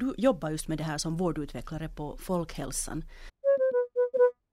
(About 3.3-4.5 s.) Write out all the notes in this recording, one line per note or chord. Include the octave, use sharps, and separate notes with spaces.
C#5
C5
B4
B4
C5
B4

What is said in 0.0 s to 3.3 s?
Du jobbar just med det här som vårdutvecklare på Folkhälsan.